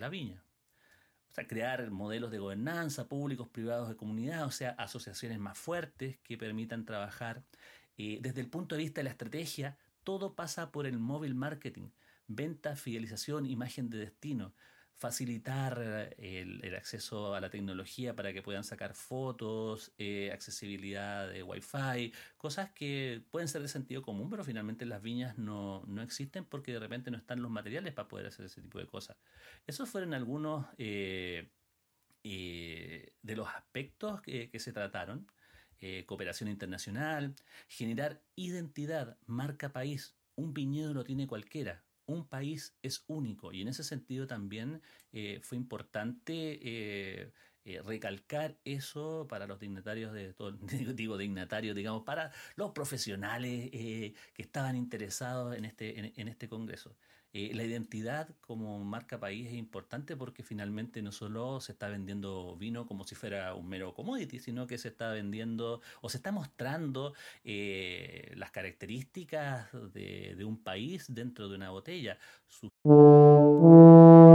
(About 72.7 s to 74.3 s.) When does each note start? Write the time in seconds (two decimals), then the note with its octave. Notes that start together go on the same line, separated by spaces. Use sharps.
72.87 D3
73.61 E3